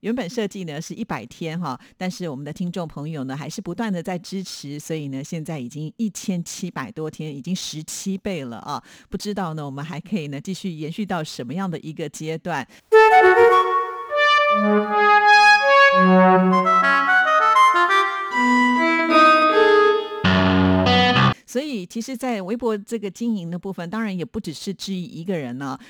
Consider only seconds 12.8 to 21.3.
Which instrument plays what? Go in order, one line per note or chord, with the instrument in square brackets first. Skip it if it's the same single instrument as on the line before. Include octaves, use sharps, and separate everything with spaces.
[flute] A4
F#5
F#4
A#4
C#6
[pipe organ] D5
G#3
G#4
G#5
C#5
F#3
[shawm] C6
E5
C#4
F#5
D#5
A4
C6
F4
G4
[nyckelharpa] B3 B5
E4
D#4 D#6
G#4 A4
[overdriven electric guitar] F#2
B3
C2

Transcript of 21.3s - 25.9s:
所以其实，在微博这个经营的部分，当然也不只是质疑一个人呢。